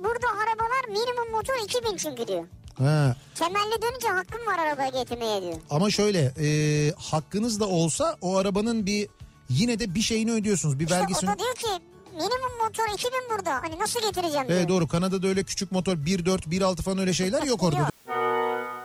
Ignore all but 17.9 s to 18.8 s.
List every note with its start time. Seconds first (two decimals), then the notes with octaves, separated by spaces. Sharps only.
18.07 B2 B3 A#4 F#5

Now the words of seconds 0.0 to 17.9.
Burada arabalar minimum motor 2000 çünkü diyor. Ha. Temelli dönünce hakkım var arabayı getirmeye diyor. Ama şöyle e, hakkınız da olsa o arabanın bir yine de bir şeyini ödüyorsunuz. Bir İşte vergisini. o da diyor ki minimum motor 2000 burada. Hani nasıl getireceğim diyor. Evet doğru Kanada'da öyle küçük motor 1.4 1.6 falan öyle şeyler yok orada Yok.